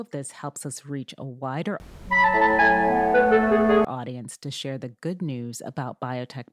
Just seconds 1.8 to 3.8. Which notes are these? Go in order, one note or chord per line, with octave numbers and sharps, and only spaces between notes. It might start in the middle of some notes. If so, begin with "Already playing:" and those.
F#3
B5
A5
A2
A5
A2 G#5
B3
A3 B4
A4
A3
G#4
D3 G#4